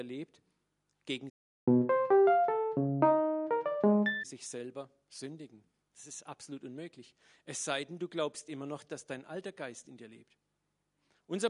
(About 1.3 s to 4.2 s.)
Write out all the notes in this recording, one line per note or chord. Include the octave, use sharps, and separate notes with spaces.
B2
C5
G4
F5
A4
C#3
D#4
A#4
D5
G#3
A6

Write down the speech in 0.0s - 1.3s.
lebt, gegen